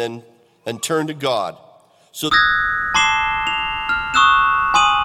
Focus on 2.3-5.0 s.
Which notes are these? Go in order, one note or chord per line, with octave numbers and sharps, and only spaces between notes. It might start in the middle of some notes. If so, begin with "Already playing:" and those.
D#6 E6 F#6 G#6 A#6
A5 C6 D6 C7 E7 G7
F7
F6
C#6 D#6 E6 F#6 E7
G#5 C6 D#6 D#7 F#7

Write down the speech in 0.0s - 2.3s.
then and turn to God, so